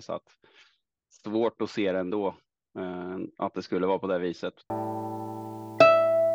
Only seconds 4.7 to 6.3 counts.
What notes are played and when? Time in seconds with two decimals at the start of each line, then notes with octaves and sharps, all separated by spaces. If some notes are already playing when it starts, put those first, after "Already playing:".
Already playing: A2 G3
5.80 E5